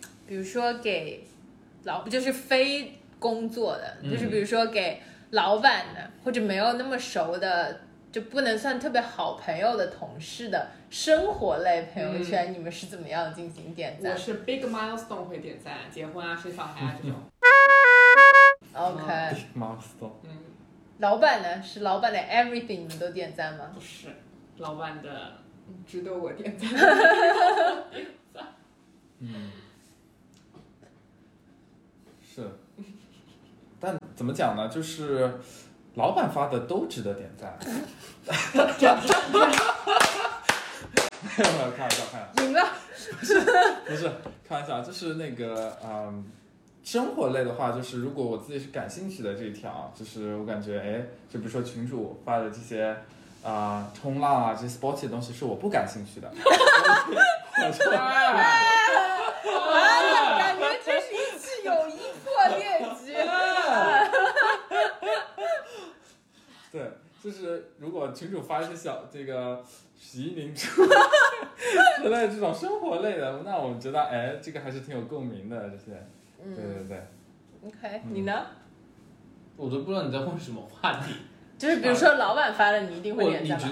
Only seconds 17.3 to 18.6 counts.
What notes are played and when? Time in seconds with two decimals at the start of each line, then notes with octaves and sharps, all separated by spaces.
17.44 B4
17.51 C#5
17.67 C#5
17.84 B4
18.16 C#5
18.33 C#5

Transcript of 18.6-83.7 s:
OK，big milestone，嗯，老板呢？是老板的 everything 你们都点赞吗？不是，老板的值得我点赞。嗯，是，但怎么讲呢？就是老板发的都值得点赞。没有没有，开玩笑，开玩笑。赢了，不是开玩笑，就是那个嗯，生活类的话，就是如果我自己是感兴趣的这一条，就是我感觉哎，就比如说群主发的这些 啊、冲浪啊这些 sporty 的东西是我不感兴趣的， 我 就啊，感觉这是一次友谊破裂局。对，就是如果群主发一些小这个洗衣凝珠之类这种生活类的，那我觉得哎，这个还是挺有共鸣的这些，对对对。OK，你呢？我都不知道你在问什么话题。就是比如说老板发了，你一定会我你点赞你？